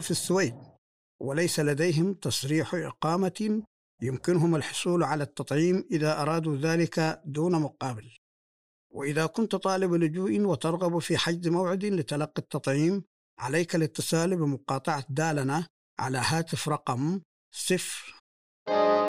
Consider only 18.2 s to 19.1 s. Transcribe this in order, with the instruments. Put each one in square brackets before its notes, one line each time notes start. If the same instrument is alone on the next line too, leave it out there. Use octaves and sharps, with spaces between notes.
[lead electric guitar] G#2 C5 [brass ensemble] F#3 D4 [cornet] G#4 [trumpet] D#5